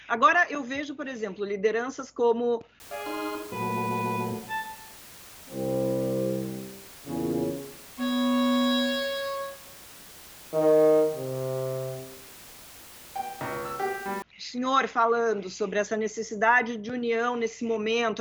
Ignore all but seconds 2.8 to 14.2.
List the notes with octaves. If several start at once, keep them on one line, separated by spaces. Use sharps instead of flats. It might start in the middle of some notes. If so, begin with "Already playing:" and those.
G#4 D5 F5
D#4 C6 F6
A#2 F#3 A3 B4
A5
C2 G3 C4
E2 A#2 C#3
B3 C#5
D#3
C3
G5
C#2
E6
G4
G3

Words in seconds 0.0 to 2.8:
Agora, eu vejo, por exemplo, lideranças como